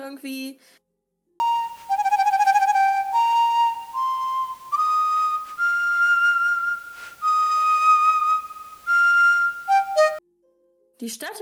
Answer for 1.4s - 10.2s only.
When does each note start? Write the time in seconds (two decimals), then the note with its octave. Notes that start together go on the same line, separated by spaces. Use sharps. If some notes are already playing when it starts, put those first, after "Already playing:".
Already playing: A#5
1.90 G5
1.98 G#5
2.04 G5
2.11 G#5
2.18 G5
2.25 G#5
2.32 G5
2.39 G#5
2.46 G5
2.54 G#5
2.60 G5
2.67 G#5
2.74 G5
3.13 A#5
3.94 C6
4.72 D6
4.78 D#6
5.59 F6
7.23 D#6
8.88 F6
9.68 G5
9.96 D#5